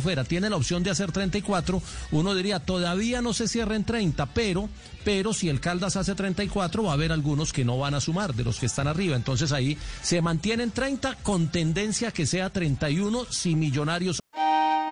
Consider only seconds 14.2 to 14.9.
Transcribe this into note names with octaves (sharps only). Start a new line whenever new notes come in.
D#4 G5